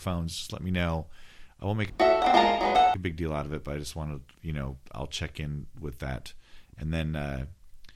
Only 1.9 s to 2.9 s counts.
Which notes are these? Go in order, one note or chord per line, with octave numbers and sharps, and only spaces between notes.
F#4 A4 E5
C4 E4 F#5
G#3 F4 A#4 A5 A#5
F#3 G#3 B4
A4 F#5